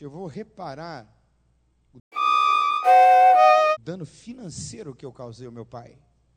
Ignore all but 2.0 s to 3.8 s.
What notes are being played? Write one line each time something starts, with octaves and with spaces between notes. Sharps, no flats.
D6 D#6
C5 F#5
D#5